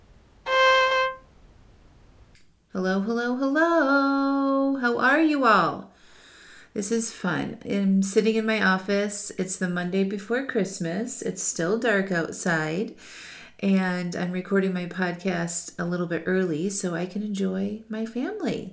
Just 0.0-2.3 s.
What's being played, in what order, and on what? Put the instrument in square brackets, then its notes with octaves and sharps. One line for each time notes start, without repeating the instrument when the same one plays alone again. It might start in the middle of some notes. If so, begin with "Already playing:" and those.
[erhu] C5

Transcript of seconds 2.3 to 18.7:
Hello, hello, hello. How are you all? This is fun. I'm sitting in my office. It's the Monday before Christmas. It's still dark outside. And I'm recording my podcast a little bit early so I can enjoy my family